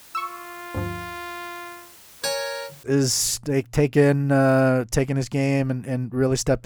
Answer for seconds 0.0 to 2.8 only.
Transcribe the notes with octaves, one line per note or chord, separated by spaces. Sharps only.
F4 C#6 E6
D2 G2 F3
A#4 C#5 G#5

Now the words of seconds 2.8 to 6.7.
is taking uh, his game and, and really stepped